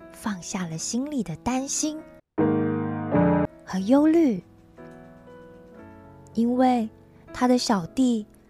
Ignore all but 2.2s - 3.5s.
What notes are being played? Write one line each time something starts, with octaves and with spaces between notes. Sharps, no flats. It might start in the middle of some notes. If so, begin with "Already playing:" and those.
G#2 D#3 A#3
F2 D3 G#3 D4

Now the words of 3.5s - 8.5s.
和忧虑，因为他的小弟